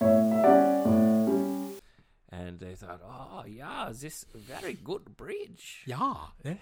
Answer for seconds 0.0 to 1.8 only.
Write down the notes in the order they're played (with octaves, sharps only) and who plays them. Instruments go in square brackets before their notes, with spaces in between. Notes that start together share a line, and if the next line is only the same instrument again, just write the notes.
[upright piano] A2 C#5 E5
E5
G3 C#4 D5 F#5
A2
G3 C#4